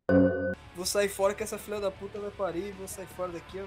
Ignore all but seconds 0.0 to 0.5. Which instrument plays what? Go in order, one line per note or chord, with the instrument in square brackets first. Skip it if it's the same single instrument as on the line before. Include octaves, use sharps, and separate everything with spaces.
[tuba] F#2 [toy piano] C5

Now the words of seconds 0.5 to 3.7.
Vou sair fora que essa filha da puta vai parir, vou sair fora daqui, eu